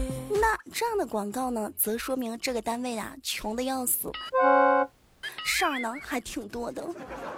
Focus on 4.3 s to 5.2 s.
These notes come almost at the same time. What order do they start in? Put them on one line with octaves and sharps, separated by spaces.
C5 F#5 C#4